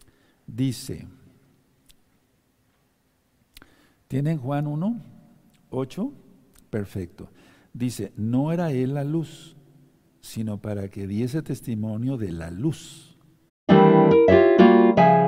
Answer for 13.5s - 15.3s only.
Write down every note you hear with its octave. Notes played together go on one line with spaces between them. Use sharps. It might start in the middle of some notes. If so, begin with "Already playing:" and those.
D#3 E3 G3 A3 C4 D4
A#4
F4 G4 A4 C#5 E5
G3 A#3 F4 F#4
C#3 F3 G#4 E5 G#5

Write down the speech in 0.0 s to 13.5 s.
Dice, ¿tienen Juan 1, 8? Perfecto. Dice, no era él la luz, sino para que diese testimonio de la luz.